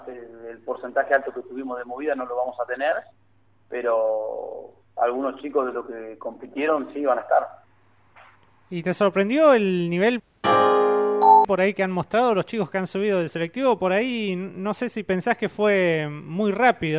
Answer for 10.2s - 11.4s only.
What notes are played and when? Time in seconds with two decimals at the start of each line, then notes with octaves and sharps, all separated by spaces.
10.44 G#3 C4 F4 A#4 D5
11.22 G5 A5